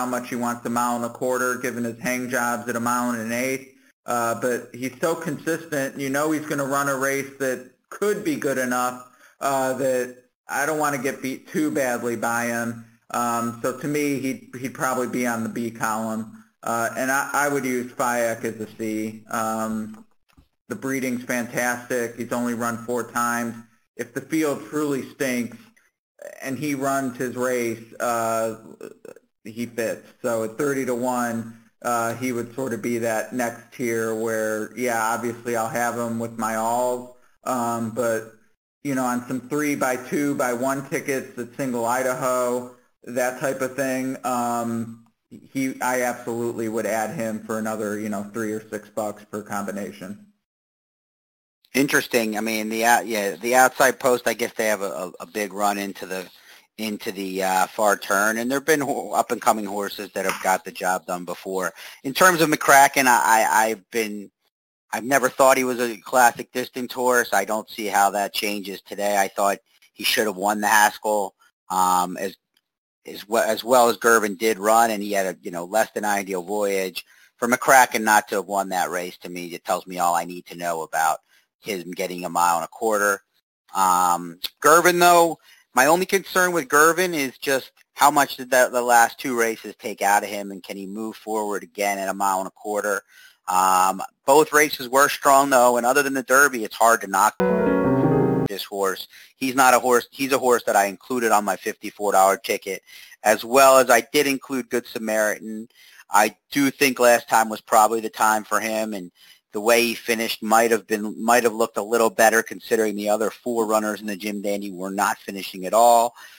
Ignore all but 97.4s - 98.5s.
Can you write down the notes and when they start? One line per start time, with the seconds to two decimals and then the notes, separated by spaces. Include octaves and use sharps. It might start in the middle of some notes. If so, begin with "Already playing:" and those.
Already playing: F#3 B4
97.49 A3
97.58 A#4
97.66 C#4
97.84 C3
98.03 D#3
98.11 G#4
98.20 F#3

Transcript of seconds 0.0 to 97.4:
much he wants a mile and a quarter given his hang jobs at a mile and an eighth. Uh, but he's so consistent. You know he's going to run a race that could be good enough uh, that I don't want to get beat too badly by him. Um, so to me, he'd, he'd probably be on the B column. Uh, and I, I would use Fayeq as a C. Um, the breeding's fantastic. He's only run four times. If the field truly stinks and he runs his race, uh, he fits. So at 30 to 1, uh, he would sort of be that next tier where, yeah, obviously I'll have him with my alls, um, but, you know, on some three by two by one tickets at single Idaho, that type of thing, um, he I absolutely would add him for another you know three or six bucks per combination. Interesting. I mean the out yeah the outside post. I guess they have a, a big run into the into the uh, far turn, and there've been up and coming horses that have got the job done before. In terms of McCraken, I, I've been I've never thought he was a classic distance horse. I don't see how that changes today. I thought he should have won the Haskell. Um, as as well as well as Girvin did run, and he had a you know less than ideal voyage. For McCraken not to have won that race to me, it tells me all I need to know about him getting a mile and a quarter. Um, Girvin, though, my only concern with Girvin is just how much did that, the last two races take out of him, and can he move forward again at a mile and a quarter? Um, both races were strong though, and other than the Derby, it's hard to knock